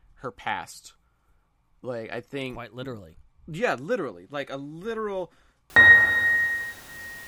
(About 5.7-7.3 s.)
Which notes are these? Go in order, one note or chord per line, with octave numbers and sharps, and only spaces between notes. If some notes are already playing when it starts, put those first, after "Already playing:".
A#6